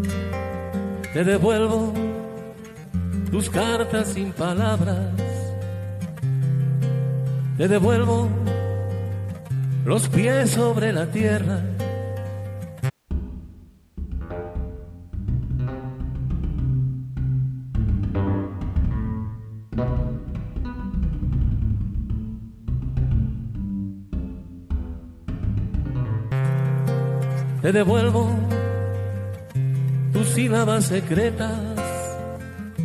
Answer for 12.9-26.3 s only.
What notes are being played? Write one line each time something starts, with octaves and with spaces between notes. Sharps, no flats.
E2
E2
F2
E2
F2
F2
G2
B2
D3
C3
B2
C3
C3
C3
F3
D3
C3
C3
A2
G2
F2
G2
F2
E2
F2
B2
A2
A2
B2
C3
D3
F3
E3
C4
B3
G3
F3
E3
D3
C3
B2
A2
B2
A2
F2
G2
A2
A2
B2
C3
C3
A2
G2
F2
E2
F2
G2
F2
D3
C3
B2
A2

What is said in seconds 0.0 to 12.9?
Te devuelvo tus cartas sin palabras. Te devuelvo los pies sobre la tierra.